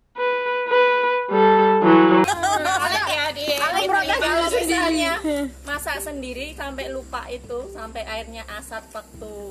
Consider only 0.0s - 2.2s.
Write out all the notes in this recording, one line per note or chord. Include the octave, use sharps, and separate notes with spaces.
B4
B4
G3 A4
E3 F#3